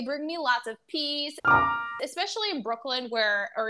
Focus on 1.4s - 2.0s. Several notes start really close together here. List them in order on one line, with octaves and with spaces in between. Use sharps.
F6 D6 A#5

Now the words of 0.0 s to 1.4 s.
bring me lots of peace,